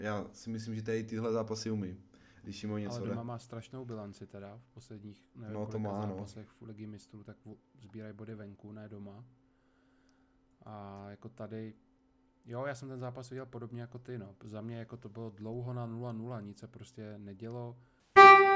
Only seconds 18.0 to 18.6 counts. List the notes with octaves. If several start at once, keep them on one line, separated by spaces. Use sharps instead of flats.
G4